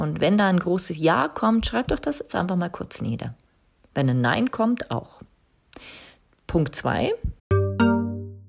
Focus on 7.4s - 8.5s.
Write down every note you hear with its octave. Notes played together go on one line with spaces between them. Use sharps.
G2
G2 A#3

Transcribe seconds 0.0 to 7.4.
Und wenn da ein großes Ja kommt, schreib doch das jetzt einfach mal kurz nieder. Wenn ein Nein kommt, auch. Punkt zwei,